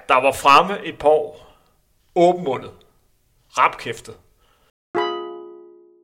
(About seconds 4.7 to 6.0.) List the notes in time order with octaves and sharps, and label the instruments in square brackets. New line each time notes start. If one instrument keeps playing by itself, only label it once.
[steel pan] F4 G#4 B5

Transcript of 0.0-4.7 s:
Der var fremme et par år. Åbenmundet. Rapkæftet.